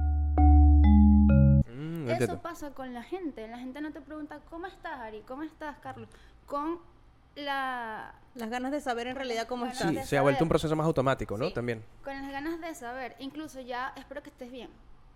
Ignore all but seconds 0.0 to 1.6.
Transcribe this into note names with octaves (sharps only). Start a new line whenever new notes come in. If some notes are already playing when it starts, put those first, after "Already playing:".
Already playing: D2
D2
G#3
C#3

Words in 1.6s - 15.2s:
Mm, Eso entiendo. pasa con la gente. La gente no te pregunta, ¿cómo estás, Ari? ¿Cómo estás, Carlos? Con la... Las ganas de saber en realidad cómo estás. Sí, se ha vuelto un saber. proceso más automático, ¿no? Sí. También. Con las ganas de saber. Incluso ya, espero que estés bien.